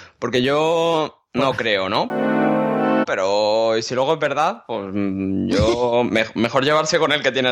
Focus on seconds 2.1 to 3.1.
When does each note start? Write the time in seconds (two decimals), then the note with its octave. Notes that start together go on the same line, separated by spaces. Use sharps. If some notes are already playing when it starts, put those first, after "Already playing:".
Already playing: D#3 A3 C4 D4 F#4
2.67 F#4 A4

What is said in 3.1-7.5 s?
Pero si luego es verdad, pues mm, yo me- mejor llevarse con el que tiene